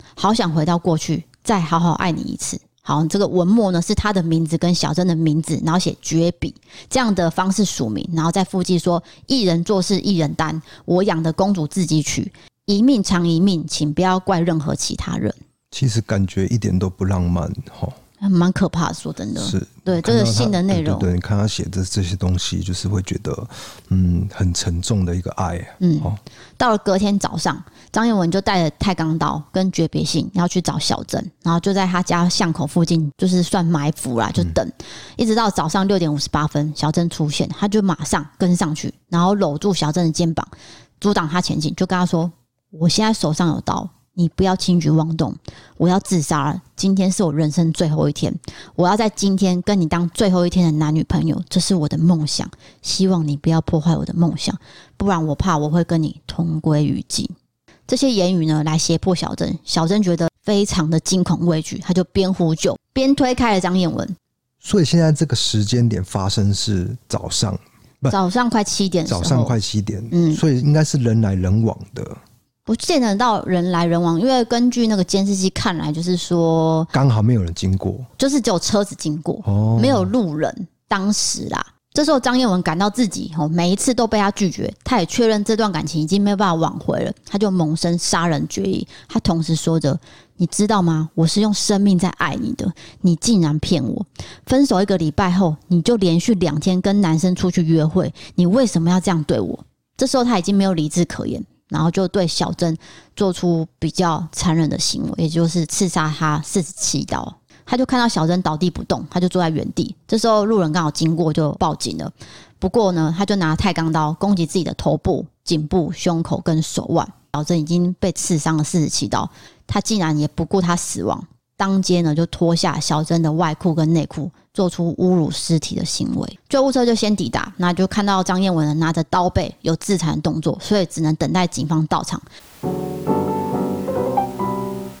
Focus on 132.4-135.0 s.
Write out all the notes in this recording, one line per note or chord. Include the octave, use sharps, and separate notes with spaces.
E2 D3 F#3
G1 F#2 D3 G3 B3 A4
A4
G1 F#2 D3 G3 B3
C5
C2 B2 G3 B4
C5
G5
C2 B2 G3 B5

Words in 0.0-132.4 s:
好想回到过去，再好好爱你一次。”好，这个文末呢是他的名字跟小珍的名字，然后写绝笔这样的方式署名，然后再附记说：“一人做事一人担，我养的公主自己娶，一命偿一命，请不要怪任何其他人。”其实感觉一点都不浪漫，哈。蛮可怕的，说真的，是对这个信的内容。对，对，你看他写的这些东西，就是会觉得，嗯，很沉重的一个爱。嗯，到了隔天早上，张彦文就带着太钢刀跟诀别信要去找小珍，然后就在他家巷口附近，就是算埋伏啦，就等，嗯、一直到早上六点五十八分，小珍出现，他就马上跟上去，然后搂住小珍的肩膀，阻挡他前进，就跟他说：“我现在手上有刀。”你不要轻举妄动，我要自杀了。今天是我人生最后一天，我要在今天跟你当最后一天的男女朋友，这是我的梦想。希望你不要破坏我的梦想，不然我怕我会跟你同归于尽。这些言语呢，来胁迫小珍。小珍觉得非常的惊恐畏惧，她就边呼救边推开了张彦文。所以现在这个时间点发生是早上，早上快七点，早上快七点，嗯，所以应该是人来人往的。不见得到人来人往，因为根据那个监视器看来，就是说刚好没有人经过，就是只有车子经过，哦，没有路人。当时啦，这时候张燕文感到自己哦，每一次都被他拒绝，他也确认这段感情已经没有办法挽回了，他就萌生杀人决议。他同时说着：“你知道吗？我是用生命在爱你的，你竟然骗我！分手一个礼拜后，你就连续两天跟男生出去约会，你为什么要这样对我？”这时候他已经没有理智可言。然后就对小珍做出比较残忍的行为，也就是刺杀她四十七刀。他就看到小珍倒地不动，他就坐在原地。这时候路人刚好经过，就报警了。不过呢，他就拿太钢刀攻击自己的头部、颈部、胸口跟手腕。小珍已经被刺伤了四十七刀，他竟然也不顾他死亡，当街呢就脱下小珍的外裤跟内裤，做出侮辱尸体的行为。救护车就先抵达，那就看到张彦文拿着刀背有自残动作，所以只能等待警方到场。